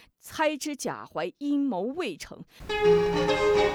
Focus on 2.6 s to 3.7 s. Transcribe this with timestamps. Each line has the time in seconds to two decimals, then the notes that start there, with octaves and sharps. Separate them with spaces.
2.69 G#4
2.84 E3
3.12 C#3 C4
3.27 D4 G#4 C5
3.54 B2 G3 F#4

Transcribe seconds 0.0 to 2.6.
猜知贾怀阴谋未成，